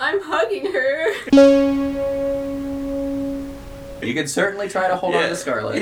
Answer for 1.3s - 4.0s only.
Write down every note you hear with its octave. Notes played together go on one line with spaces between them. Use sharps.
C#4 C#5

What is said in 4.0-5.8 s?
You can certainly try to hold on to Scarlet.